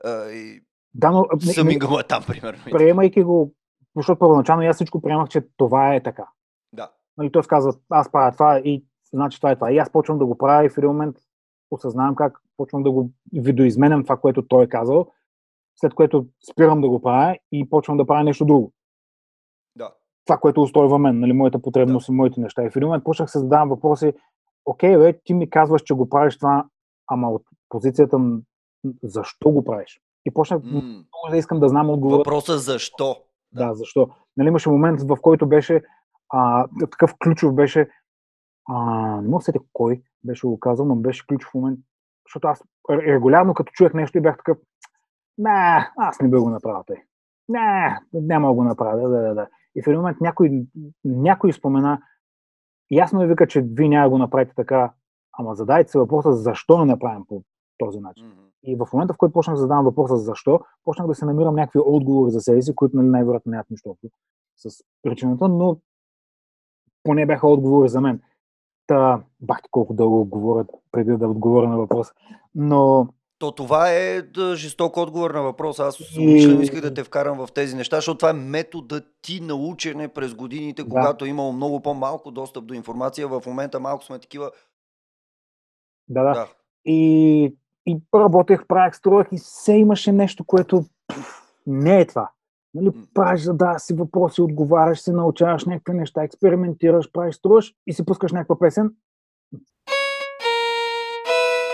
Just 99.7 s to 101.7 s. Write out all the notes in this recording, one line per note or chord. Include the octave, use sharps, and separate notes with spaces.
C#5
A#4
B4 E5